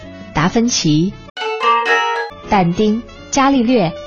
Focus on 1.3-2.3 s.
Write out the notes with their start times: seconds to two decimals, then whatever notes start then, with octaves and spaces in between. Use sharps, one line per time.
1.37 A4 F#5
1.60 A#3 C5
1.86 F#4 G#4 A#4 E5
2.16 G#5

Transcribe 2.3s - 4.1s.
但丁、伽利略、